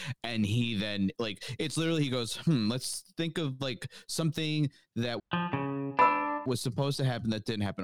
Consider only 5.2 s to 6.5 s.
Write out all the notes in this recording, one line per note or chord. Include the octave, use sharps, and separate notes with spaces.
F3
C#3
D4 B5 E6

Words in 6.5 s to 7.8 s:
was supposed to happen that didn't happen.